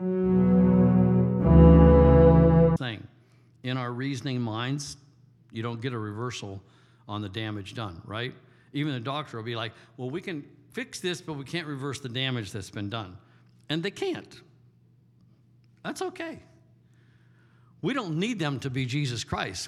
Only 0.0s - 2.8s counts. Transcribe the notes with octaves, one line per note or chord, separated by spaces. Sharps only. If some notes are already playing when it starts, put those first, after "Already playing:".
Already playing: F#3
E2 B2
D2 C#3 E3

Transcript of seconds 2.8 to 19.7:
thing. In our reasoning minds, you don't get a reversal on the damage done, right? Even the doctor will be like, well, we can fix this, but we can't reverse the damage that's been done. And they can't. That's okay. We don't need them to be Jesus Christ.